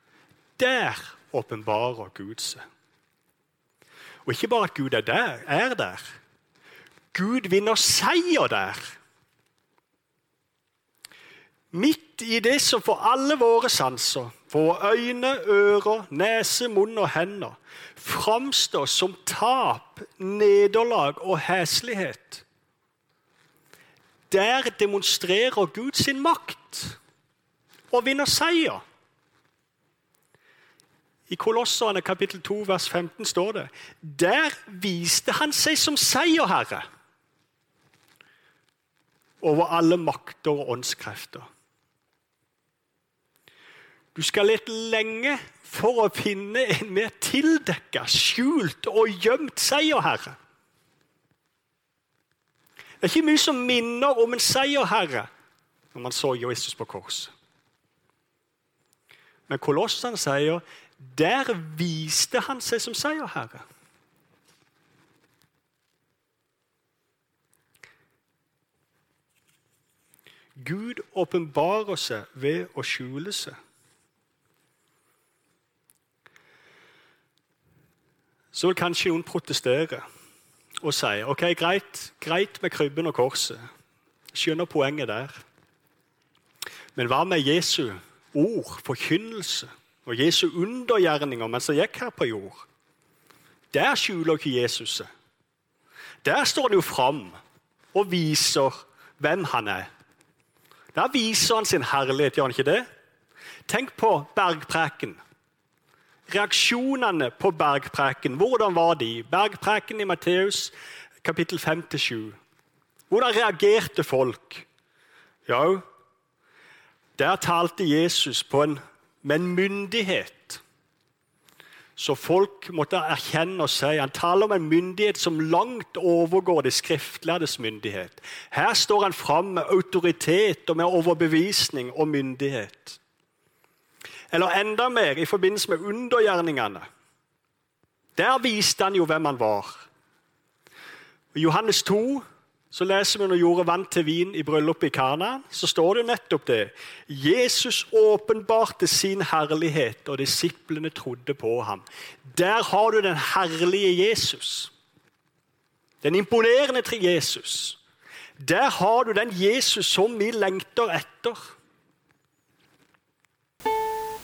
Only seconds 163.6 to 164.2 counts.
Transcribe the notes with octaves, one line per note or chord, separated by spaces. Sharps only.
A4